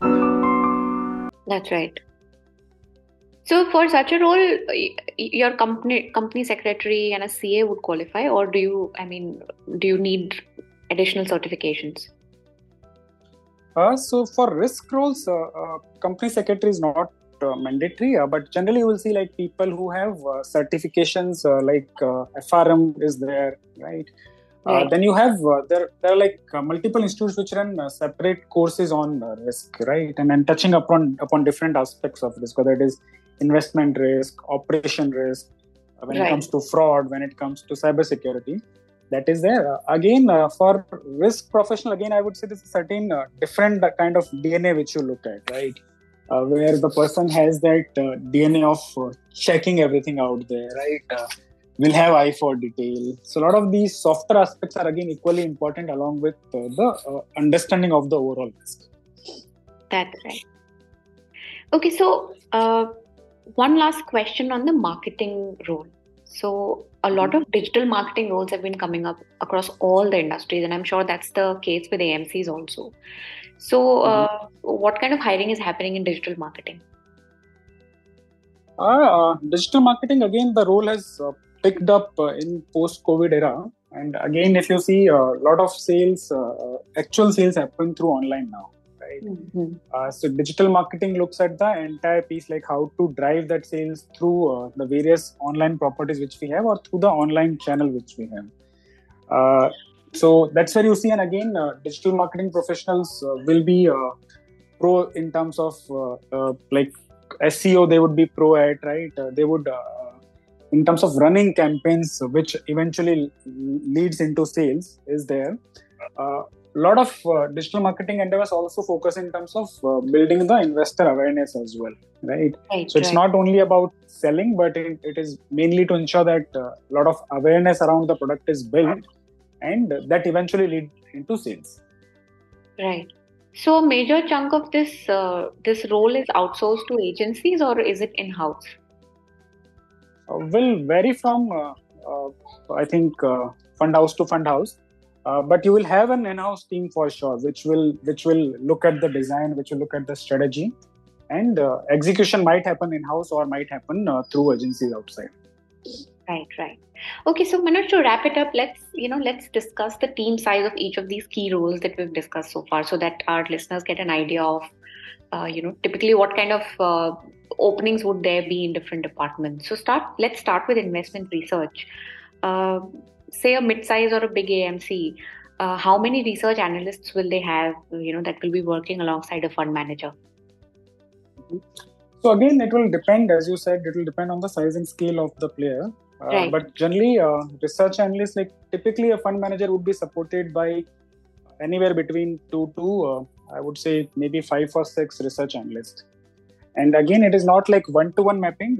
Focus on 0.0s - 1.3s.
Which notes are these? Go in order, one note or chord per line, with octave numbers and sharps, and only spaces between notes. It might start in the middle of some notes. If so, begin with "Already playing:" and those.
F#3 B3 D4 E6
D6
C6
D6